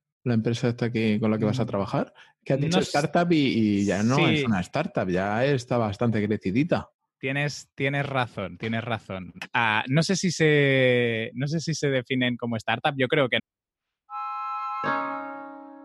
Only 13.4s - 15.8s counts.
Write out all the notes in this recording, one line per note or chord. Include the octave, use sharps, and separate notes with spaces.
G#5 C6 E6
C#4 D#4 C#5